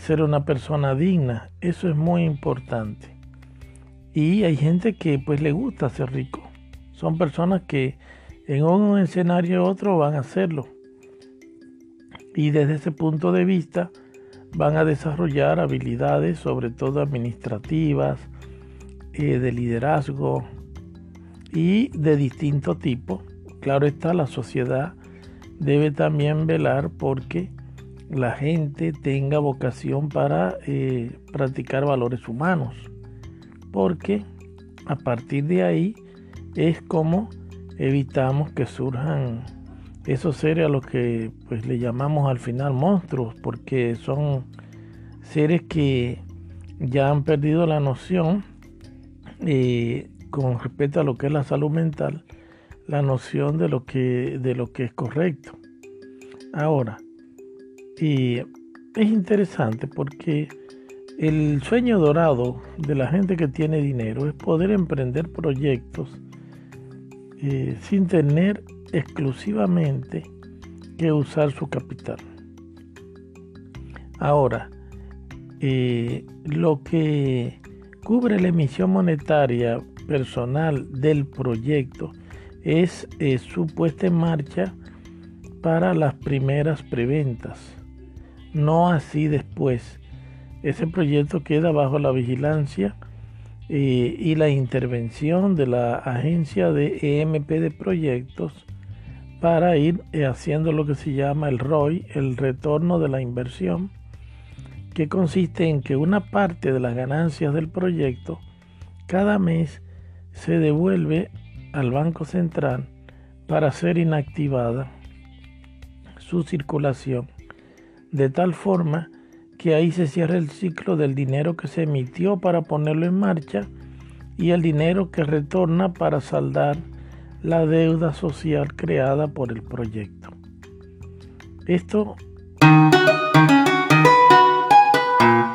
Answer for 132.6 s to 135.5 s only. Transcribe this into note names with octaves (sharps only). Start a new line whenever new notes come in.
D#3
F#4
D#5
D#3
C#4
F#4
D#3
B4
F#4
G#5
B4
A#2